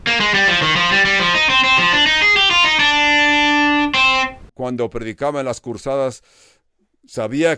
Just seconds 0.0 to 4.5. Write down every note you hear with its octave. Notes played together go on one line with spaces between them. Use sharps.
A#3
G#3
G3
F3
D#3
F3
G3
G3
F3
D#4
C4
C4
F3
D4
D#4
G#4
G4
F4
D#4
D4
C4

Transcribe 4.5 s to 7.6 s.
cuando predicaba en las cursadas, sabía